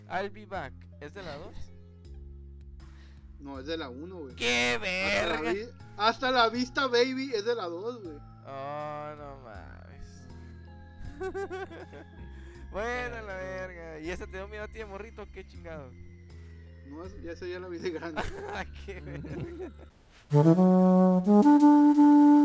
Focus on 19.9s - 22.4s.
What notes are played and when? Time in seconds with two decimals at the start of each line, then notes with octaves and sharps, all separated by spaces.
20.31 D3
20.44 E3
20.56 F#3
21.25 G#3
21.43 D4
21.61 D4
21.96 D4